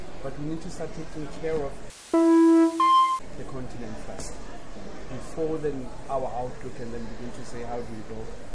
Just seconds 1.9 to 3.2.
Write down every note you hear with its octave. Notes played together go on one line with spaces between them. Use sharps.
E4
C6